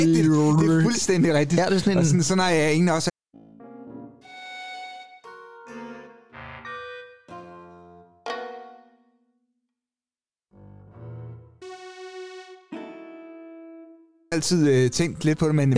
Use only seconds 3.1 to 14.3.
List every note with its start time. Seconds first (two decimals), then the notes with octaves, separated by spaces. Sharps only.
3.33 A1
3.60 C3 A#3 C#4
3.86 E1 A#2 C#3
4.27 F#5
5.24 F#4 A#4 C6 C#6 F#6
5.67 D2 A#3 B3 A4 D5 A#5 D#7
6.32 D#2 G#2 C3
6.65 B4 D6 G6 A#6
7.28 F2 F4
8.26 A#3 B3 F#4
10.53 G1
10.92 E2 A#2
11.62 F#4
12.73 D#4 E4 F#4 A4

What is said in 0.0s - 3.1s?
rigtigt. Det er fuldstændig rigtigt. Ja, det er sådan en- og sådan, sådan har jeg egentlig også